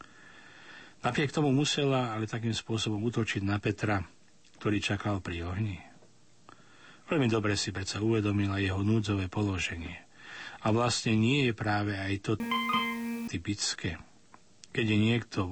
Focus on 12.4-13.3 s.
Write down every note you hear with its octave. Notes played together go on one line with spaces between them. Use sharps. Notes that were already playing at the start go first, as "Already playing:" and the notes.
Already playing: A#3
C6
D#6
A#3 C6